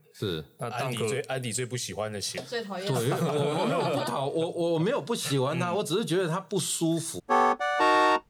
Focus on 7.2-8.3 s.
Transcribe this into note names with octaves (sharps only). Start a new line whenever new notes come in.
B3 G4 A4 C#5
D5 F#5
D#4 F#4 A#4 A5 A#5